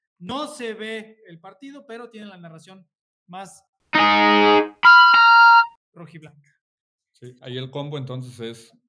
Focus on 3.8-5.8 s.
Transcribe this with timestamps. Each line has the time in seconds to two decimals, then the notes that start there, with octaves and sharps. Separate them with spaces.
3.95 D#4 G#4
4.85 B5 F6
5.15 A#5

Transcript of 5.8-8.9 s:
rojiblanca. Sí, ahí el combo entonces es